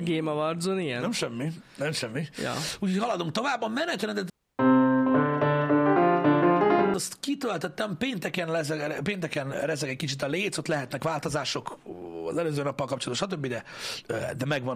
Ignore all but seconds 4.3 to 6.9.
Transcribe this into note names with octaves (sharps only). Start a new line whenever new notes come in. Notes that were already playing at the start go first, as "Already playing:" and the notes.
C3 C4
C4
D3 D4
D3 D4
D3 D4
G4
F3 F4
D3 D4
F3 F4
G#3 G#4
F4
G3